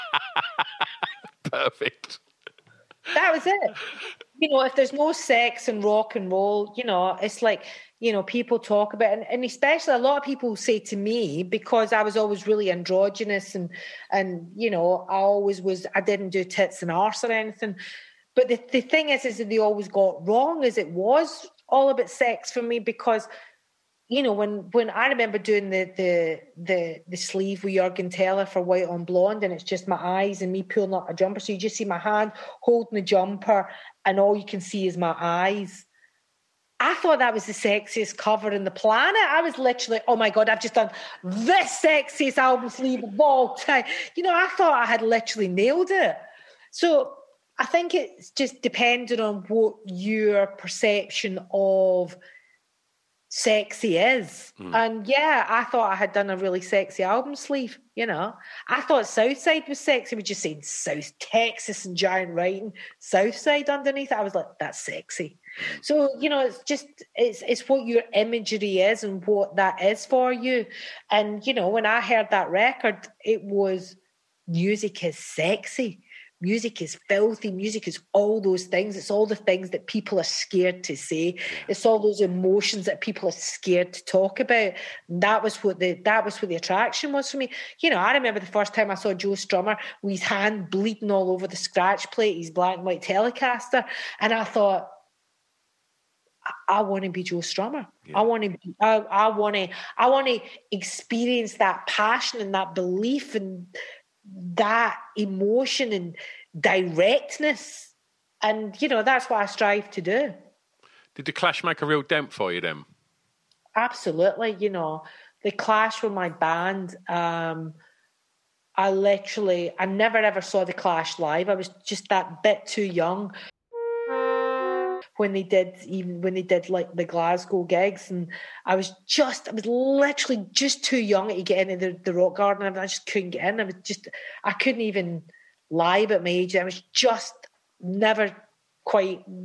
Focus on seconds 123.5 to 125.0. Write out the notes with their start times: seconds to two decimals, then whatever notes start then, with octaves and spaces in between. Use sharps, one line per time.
123.75 A#4
124.09 C4
124.61 F#4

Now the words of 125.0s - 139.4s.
when they did, even when they did like the Glasgow gigs, and I was just, I was literally just too young to get into the, the rock garden. I just couldn't get in. I was just, I couldn't even lie about my age. I was just never quite